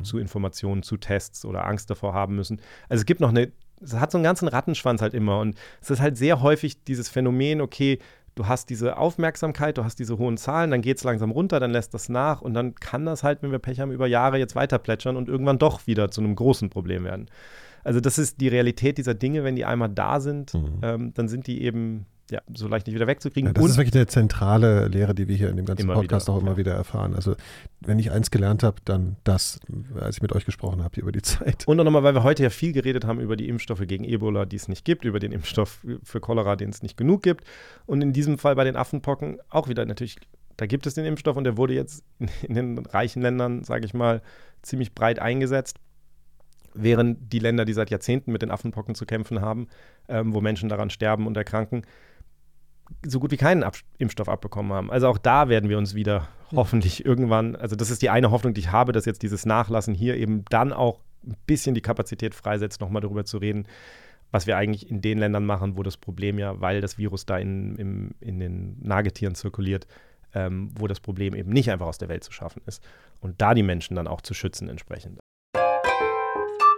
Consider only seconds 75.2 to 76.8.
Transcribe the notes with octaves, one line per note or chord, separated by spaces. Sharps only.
D4 C5 F5 G#5
B4 C5 G5 G6
A4
G#4
A5 D6 E6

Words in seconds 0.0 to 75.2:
zu Informationen, zu Tests oder Angst davor haben müssen. Also es gibt noch eine, es hat so einen ganzen Rattenschwanz halt immer und es ist halt sehr häufig dieses Phänomen, okay, du hast diese Aufmerksamkeit, du hast diese hohen Zahlen, dann geht es langsam runter, dann lässt das nach und dann kann das halt, wenn wir Pech haben, über Jahre jetzt weiter plätschern und irgendwann doch wieder zu einem großen Problem werden. Also das ist die Realität dieser Dinge, wenn die einmal da sind, mhm. ähm, dann sind die eben ja, so leicht nicht wieder wegzukriegen. Ja, das und ist wirklich eine zentrale Lehre, die wir hier in dem ganzen Podcast wieder, auch immer ja. wieder erfahren. Also wenn ich eins gelernt habe, dann das, als ich mit euch gesprochen habe über die Zeit. Und nochmal, weil wir heute ja viel geredet haben über die Impfstoffe gegen Ebola, die es nicht gibt, über den Impfstoff für Cholera, den es nicht genug gibt. Und in diesem Fall bei den Affenpocken auch wieder natürlich, da gibt es den Impfstoff und der wurde jetzt in den reichen Ländern, sage ich mal, ziemlich breit eingesetzt während die Länder, die seit Jahrzehnten mit den Affenpocken zu kämpfen haben, ähm, wo Menschen daran sterben und erkranken, so gut wie keinen Ab Impfstoff abbekommen haben. Also auch da werden wir uns wieder hoffentlich irgendwann, also das ist die eine Hoffnung, die ich habe, dass jetzt dieses Nachlassen hier eben dann auch ein bisschen die Kapazität freisetzt, nochmal darüber zu reden, was wir eigentlich in den Ländern machen, wo das Problem ja, weil das Virus da in, in, in den Nagetieren zirkuliert, ähm, wo das Problem eben nicht einfach aus der Welt zu schaffen ist. Und da die Menschen dann auch zu schützen entsprechend.